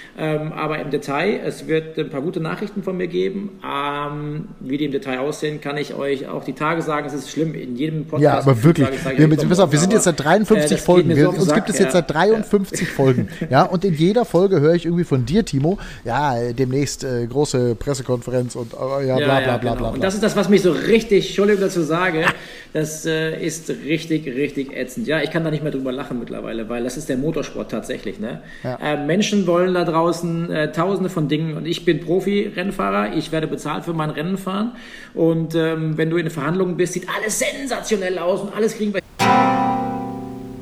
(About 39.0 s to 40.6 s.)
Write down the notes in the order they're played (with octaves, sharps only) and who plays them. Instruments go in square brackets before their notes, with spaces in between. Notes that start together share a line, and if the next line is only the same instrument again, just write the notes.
[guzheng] B2 G3 A#3 C4 A#4 B4